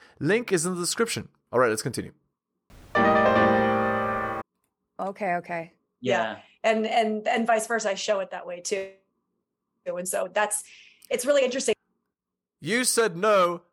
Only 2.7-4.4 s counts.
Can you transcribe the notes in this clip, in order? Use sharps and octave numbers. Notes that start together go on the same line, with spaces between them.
A2 G3 A#3 D5
D#5
D5
C5
A2 G3 A#3 D5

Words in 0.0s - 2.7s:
Link is in the description. All right, let's continue.